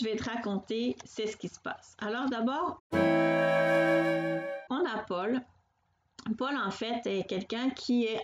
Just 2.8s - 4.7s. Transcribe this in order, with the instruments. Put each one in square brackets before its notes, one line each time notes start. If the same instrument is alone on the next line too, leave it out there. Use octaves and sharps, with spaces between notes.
[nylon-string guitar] E3 A3 C4 [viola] D#4 G5 [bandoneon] E4 [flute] C#5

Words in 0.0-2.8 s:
vais te raconter, c'est ce qui se passe. Alors d'abord,